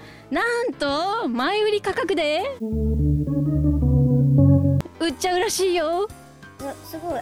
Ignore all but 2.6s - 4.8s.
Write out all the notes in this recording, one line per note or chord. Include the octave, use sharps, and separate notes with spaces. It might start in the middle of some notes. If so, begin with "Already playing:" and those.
Already playing: A3
D2
D3
D3 C#4
D#4
D2
D4
C#3 B3
C#3
F#2 C#4
C#3